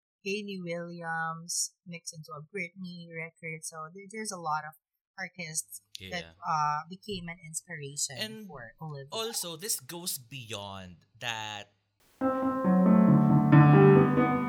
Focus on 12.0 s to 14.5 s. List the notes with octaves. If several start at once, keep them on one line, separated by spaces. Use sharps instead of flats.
C4
C4
F#3
A3
D3
D3
D3
G3
B3
B3